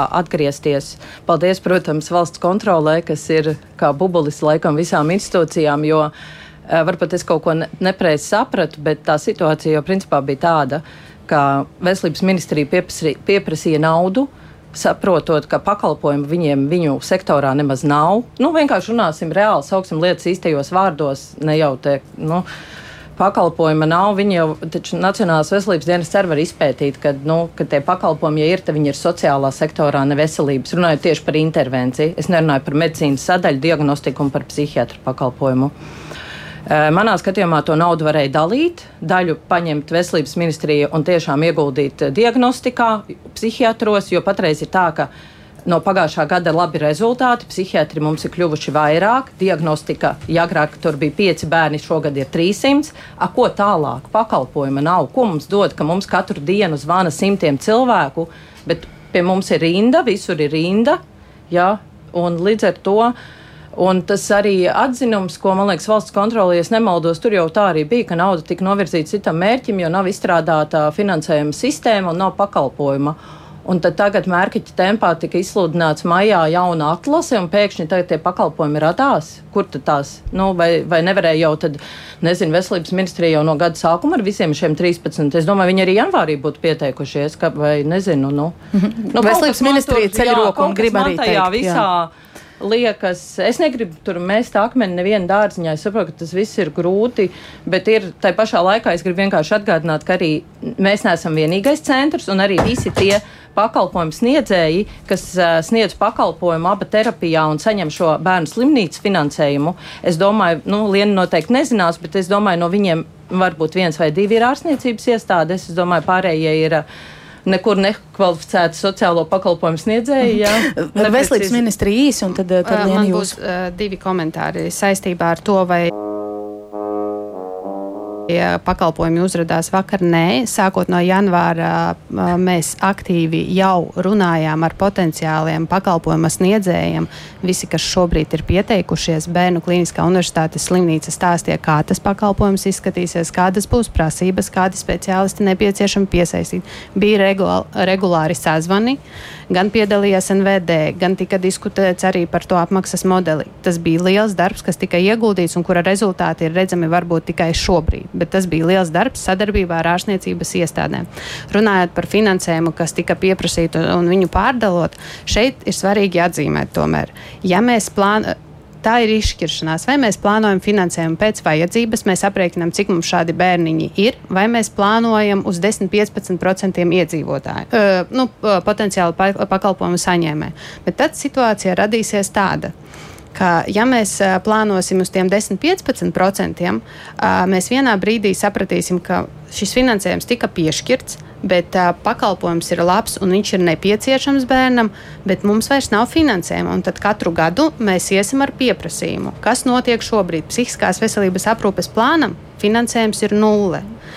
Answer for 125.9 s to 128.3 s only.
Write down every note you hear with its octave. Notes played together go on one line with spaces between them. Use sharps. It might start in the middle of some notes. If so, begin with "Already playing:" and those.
Already playing: G#2
G#2
F#2
G2
G#2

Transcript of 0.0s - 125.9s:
atgriezties. Paldies, protams, valsts kontrolē, kas ir kā bubulis laikam visām institūcijām, jo varbūt es kaut ko nepreiz sapratu, bet tā situācija jau principā bija tāda, ka veselības ministrija pieprasīja naudu. Saprotot, ka pakalpojumu viņiem viņu sektorā nemaz nav. Nu, vienkārši runāsim reāli, sauksim lietas īstajos vārdos, ne jau te. Nu, pakalpojuma nav. Viņi jau, taču Nacionālās veselības dienas cer var izpētīt, ka, nu, ka tie pakalpojumi, ja ir, tad viņi ir sociālā sektorā, ne veselības. Runājot tieši par intervenciju, es nerunāju par medicīnas sadaļu, diagnostiku un par psihiatru pakalpojumu. Manā skatījumā to naudu varēja dalīt, daļu paņemt veselības ministrija un tiešām ieguldīt diagnostikā, psihiatros, jo patreiz ir tā, ka no pagājušā gada labi rezultāti. Psihiatri mums ir kļuvuši vairāk, diagnostika, ja agrāk tur bija pieci bērni, šogad ir 300. A, ko tālāk? Pakalpojuma nav. Ko mums dod, ka mums katru dienu zvana simtiem cilvēku, bet pie mums ir rinda, visur ir rinda. Ja? Un līdz ar to. Un tas arī atzinums, ko man liekas, valsts kontrolē, ja nemaldos, tur jau tā arī bija, ka nauda tika novirzīta citam mērķim, jo nav izstrādāta finansējuma sistēma un nav pakalpojuma. Un tad tagad mērķa tempā tika izsludināts maijā jauna atlase, un pēkšņi tagad tie pakalpojumi radās. Kur tad tās? Nu, vai, vai nevarēja jau tad, nezinu, veselības ministrija jau no gada sākuma ar visiem šiem 13? Es domāju, viņi arī janvārī būtu pieteikušies, ka, vai nezinu, nu. -hmm. nu veselības ministrija ceļ roku un grib arī teikt. Visā, jā liekas, es negribu tur mest akmeni nevienu dārziņā. Es saprotu, ka tas viss ir grūti, bet ir tai pašā laikā es gribu vienkārši atgādināt, ka arī mēs neesam vienīgais centrs un arī visi tie pakalpojumu sniedzēji, kas uh, sniedz pakalpojumu aba terapijā un saņem šo bērnu slimnīcas finansējumu. Es domāju, nu, Liena noteikti nezinās, bet es domāju, no viņiem varbūt viens vai divi ir ārstniecības iestādes. Es domāju, pārējie ir. Uh, nekur nekvalificēti sociālo pakalpojumu sniedzēji. Jā, veselības ministrija īsi, un tad, tad man būs uh, divi komentāri saistībā ar to, vai